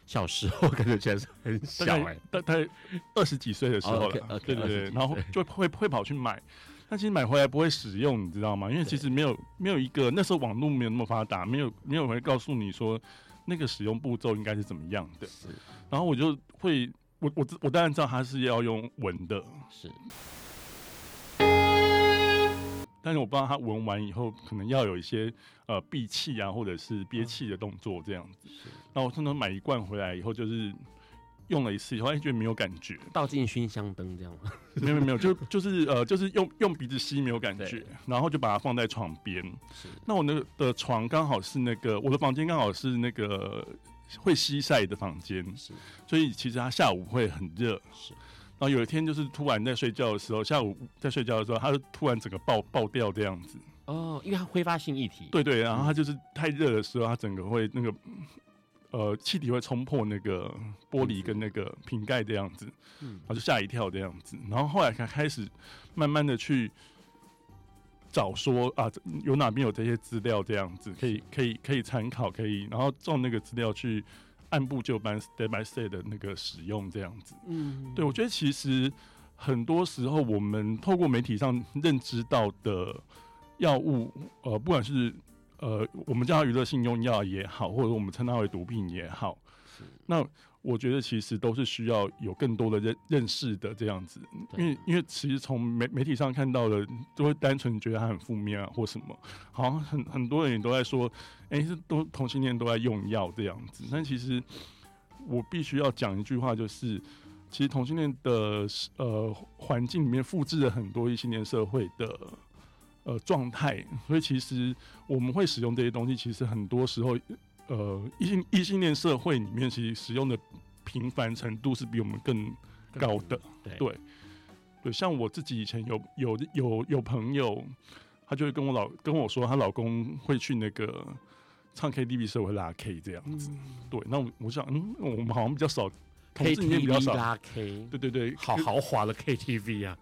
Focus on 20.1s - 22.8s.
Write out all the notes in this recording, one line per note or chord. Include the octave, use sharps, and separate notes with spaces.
F#1 G#4